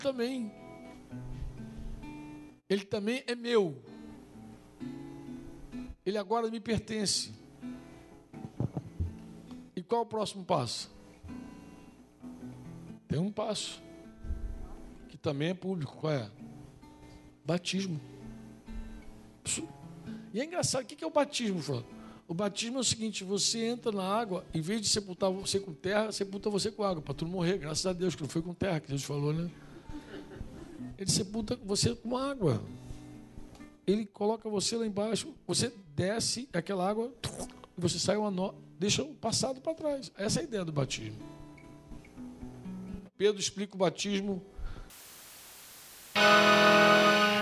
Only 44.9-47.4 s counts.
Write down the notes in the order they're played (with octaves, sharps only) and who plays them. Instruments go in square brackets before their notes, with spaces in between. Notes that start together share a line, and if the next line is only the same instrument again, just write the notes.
[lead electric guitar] E3 F#3 [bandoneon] G#3 [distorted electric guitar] D#4 A4 [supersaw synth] D#6 F#6